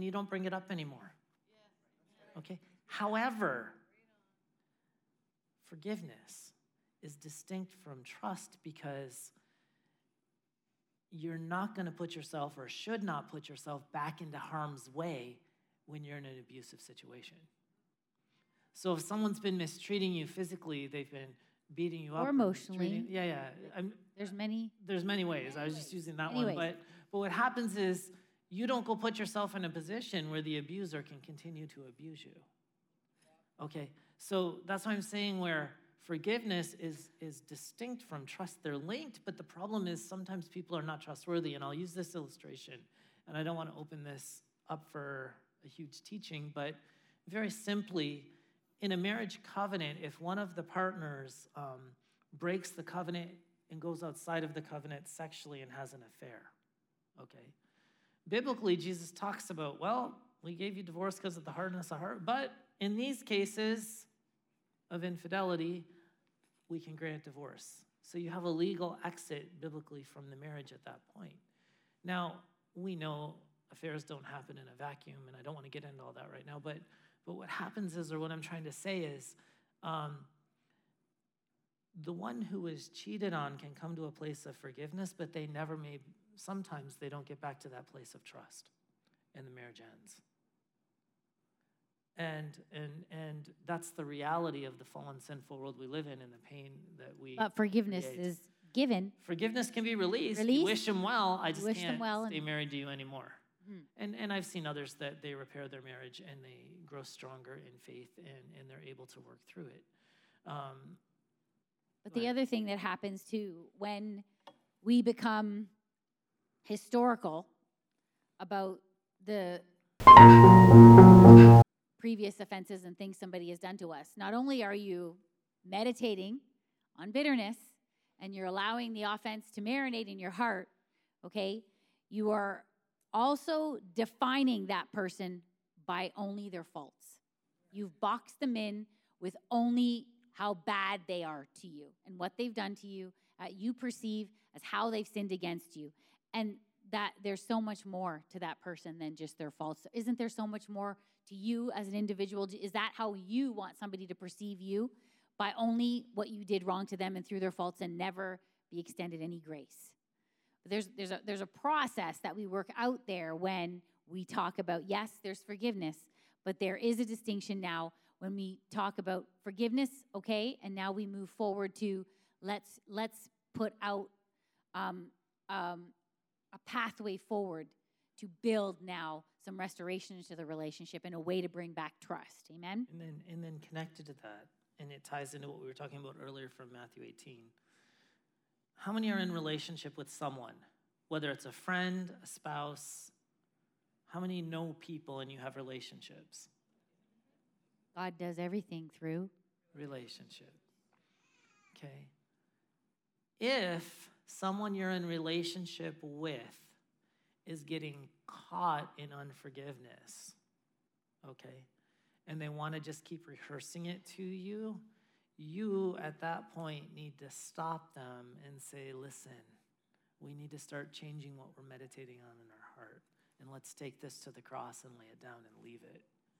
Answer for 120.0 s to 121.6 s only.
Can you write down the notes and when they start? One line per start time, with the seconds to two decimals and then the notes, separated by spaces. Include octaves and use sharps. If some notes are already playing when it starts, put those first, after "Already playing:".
120.07 C6
120.17 A#2 A#5
120.44 F#3
120.71 A#2
120.98 F#3
121.25 A#2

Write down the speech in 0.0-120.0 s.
you don't bring it up anymore. Okay? However, forgiveness is distinct from trust because you're not going to put yourself or should not put yourself back into harm's way when you're in an abusive situation. So if someone's been mistreating you physically, they've been beating you up or emotionally. Yeah, yeah. I'm, there's many. There's many ways. I was just using that one. But but what happens is you don't go put yourself in a position where the abuser can continue to abuse you. Okay, so that's why I'm saying where forgiveness is is distinct from trust. They're linked, but the problem is sometimes people are not trustworthy. And I'll use this illustration, and I don't want to open this up for a huge teaching, but very simply, in a marriage covenant, if one of the partners um, breaks the covenant and goes outside of the covenant sexually and has an affair, okay? Biblically, Jesus talks about, well, we gave you divorce because of the hardness of heart, but in these cases of infidelity, we can grant divorce. So you have a legal exit biblically from the marriage at that point. Now, we know affairs don't happen in a vacuum, and I don't want to get into all that right now, but, but what happens is, or what I'm trying to say is, um, the one who is cheated on can come to a place of forgiveness, but they never may, sometimes they don't get back to that place of trust, and the marriage ends. And, and, and that's the reality of the fallen, sinful world we live in and the pain that we. But forgiveness create. is given. Forgiveness can be released. Released. wish them well. I just wish them can't well stay and- married to you anymore. And, and I've seen others that they repair their marriage and they grow stronger in faith and, and they're able to work through it. Um, But the Right. other thing that happens too, when we become historical about the